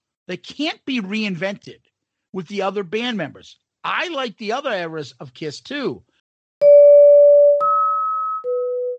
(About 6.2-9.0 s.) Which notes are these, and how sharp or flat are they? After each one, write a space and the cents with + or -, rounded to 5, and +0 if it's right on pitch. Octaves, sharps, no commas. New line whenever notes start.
D5 -25
E6 -45
B4 +5